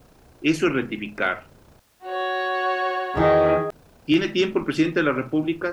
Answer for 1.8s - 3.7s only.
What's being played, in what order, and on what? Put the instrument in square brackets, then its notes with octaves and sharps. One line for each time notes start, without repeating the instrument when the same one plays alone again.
[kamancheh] F#4 C#5
[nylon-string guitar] E2 E3 [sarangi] D#3 [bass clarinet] G#4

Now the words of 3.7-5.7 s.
¿Tiene tiempo el presidente de la República?